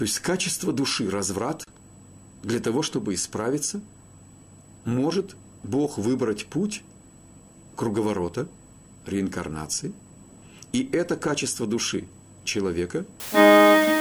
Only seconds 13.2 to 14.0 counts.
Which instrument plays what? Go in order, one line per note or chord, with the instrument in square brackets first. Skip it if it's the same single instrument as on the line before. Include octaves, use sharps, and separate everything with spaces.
[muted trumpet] G#3 [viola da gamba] D#4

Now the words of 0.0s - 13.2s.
есть качество души, разврат, для того, чтобы исправиться, может Бог выбрать путь круговорота, реинкарнации. И это качество души человека,